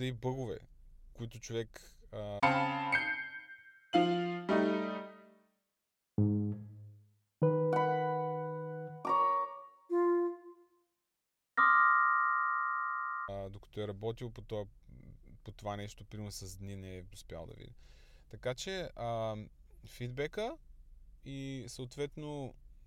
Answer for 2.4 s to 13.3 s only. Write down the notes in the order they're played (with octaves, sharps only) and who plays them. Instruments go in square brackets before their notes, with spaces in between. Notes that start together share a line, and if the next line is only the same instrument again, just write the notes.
[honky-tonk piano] C#3 C4 F5 A5 B5 C#7
G6 C7 C#7
F3 F4 F5 F#7
G3 A3 D#4
[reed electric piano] G#2
D#3 B4
[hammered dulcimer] F#5 B5
C#5 A#5 D6
[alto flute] F4
[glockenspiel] C6 D6 D#6 F6 A#6